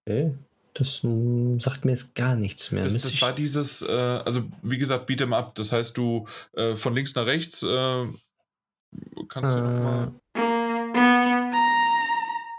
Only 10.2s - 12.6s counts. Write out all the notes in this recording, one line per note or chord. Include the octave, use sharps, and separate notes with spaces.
A#3
B3
A#5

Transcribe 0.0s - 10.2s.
Okay, das mh, hm, sagt mir jetzt gar nichts mehr. Das, das war dieses, äh, also wie gesagt, Beat'em-up. Das heißt, du äh, von links nach rechts äh, Kannst du äh, mal.